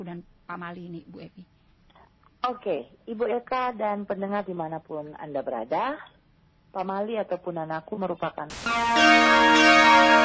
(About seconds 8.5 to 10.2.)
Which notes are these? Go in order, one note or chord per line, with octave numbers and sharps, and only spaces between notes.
A#3
D#4 A#4 C#5
A#3
D#4 A#4 C#5
A#3